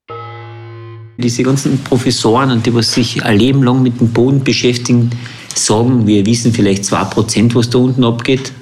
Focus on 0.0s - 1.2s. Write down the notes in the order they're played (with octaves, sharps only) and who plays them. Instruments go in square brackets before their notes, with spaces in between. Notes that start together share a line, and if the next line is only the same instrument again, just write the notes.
[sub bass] A2 [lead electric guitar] F4 G#5 [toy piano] A#4